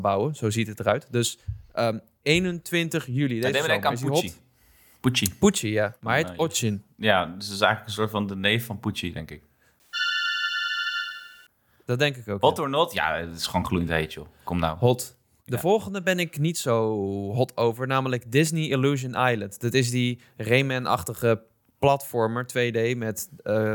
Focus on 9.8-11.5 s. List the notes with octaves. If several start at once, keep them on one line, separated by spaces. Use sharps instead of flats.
F6 F#6 A6